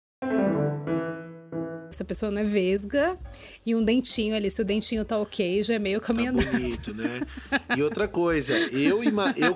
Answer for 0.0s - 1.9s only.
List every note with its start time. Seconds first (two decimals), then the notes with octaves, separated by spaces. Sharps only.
0.22 C4
0.30 A3
0.38 G3
0.46 E3
0.55 D3
0.87 E3
1.52 E3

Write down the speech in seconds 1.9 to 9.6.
se a pessoa não é vesga e um dentinho ali, se o dentinho tá ok, já é meio caminho Tá bonito, né? E outra coisa, eu, eu